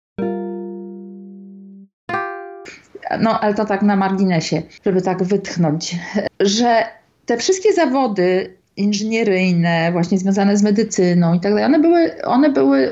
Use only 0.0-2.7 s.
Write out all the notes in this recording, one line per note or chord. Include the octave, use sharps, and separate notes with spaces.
G3 F4 A#4
F4 G4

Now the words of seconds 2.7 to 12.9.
No, ale to tak na marginesie, żeby tak wytchnąć, że te wszystkie zawody inżynieryjne, właśnie związane z medycyną i tak dalej, one były, one były